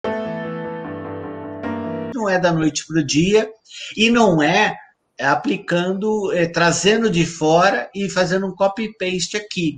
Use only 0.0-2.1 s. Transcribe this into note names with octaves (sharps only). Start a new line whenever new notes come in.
A3 B3 A4
E3
E3
E3
G2
G2
G2
G2
G2 A#3 A#4
E3